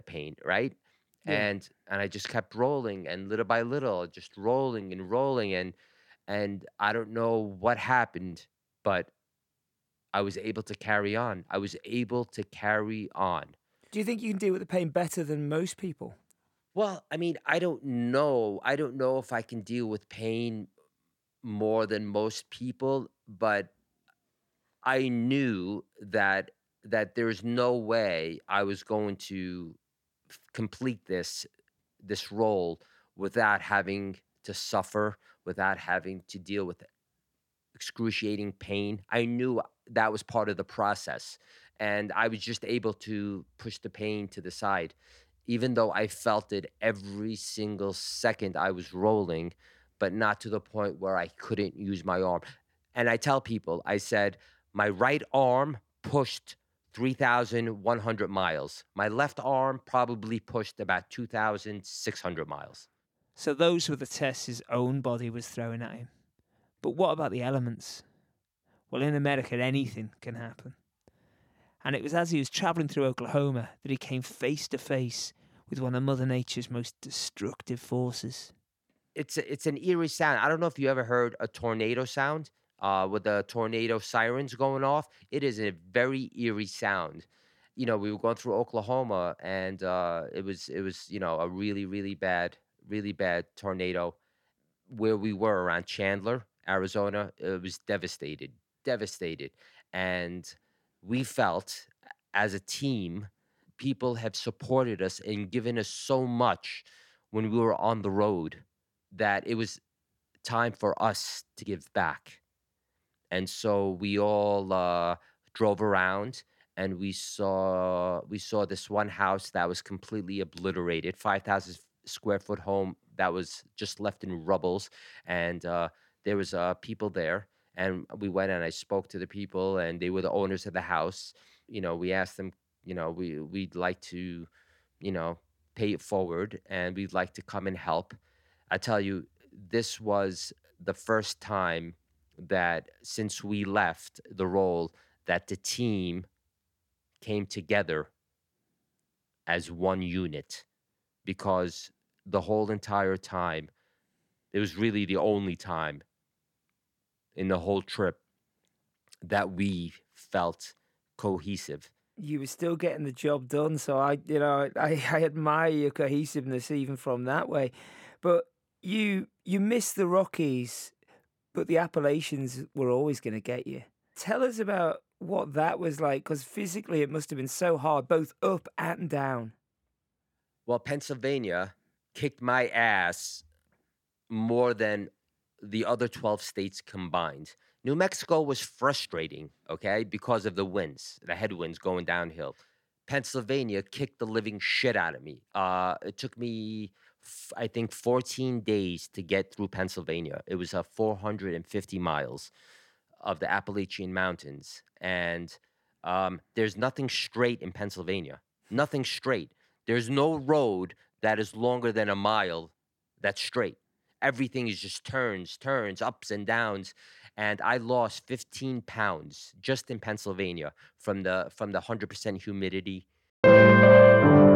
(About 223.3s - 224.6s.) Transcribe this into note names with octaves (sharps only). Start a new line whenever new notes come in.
A2 G3 C5
D5
G2 D3 G3